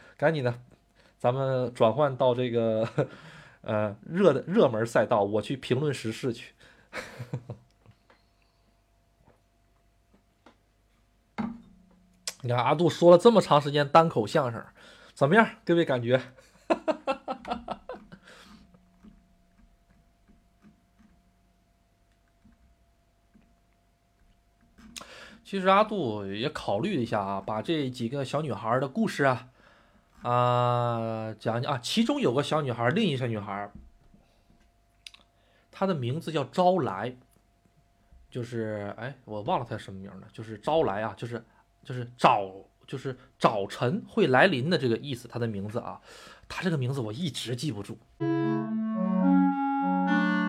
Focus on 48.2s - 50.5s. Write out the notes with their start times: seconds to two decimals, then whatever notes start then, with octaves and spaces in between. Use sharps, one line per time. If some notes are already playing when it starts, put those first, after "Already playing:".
Already playing: C#3 E4
48.39 A3
48.67 A3
48.94 F#3
49.22 C#4
49.51 C#4
49.79 F#3
50.07 A3 D4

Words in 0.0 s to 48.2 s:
赶紧的，咱们转换到这个呃热的热门赛道，我去评论时事去。你看阿杜说了这么长时间单口相声，怎么样？各位感觉？其实阿杜也考虑了一下啊，把这几个小女孩的故事啊啊讲讲啊。其中有个小女孩，另一个小女孩，她的名字叫招来，就是哎，我忘了她什么名了，就是招来啊，就是。就是早，就是早晨会来临的这个意思。他的名字啊，他这个名字我一直记不住，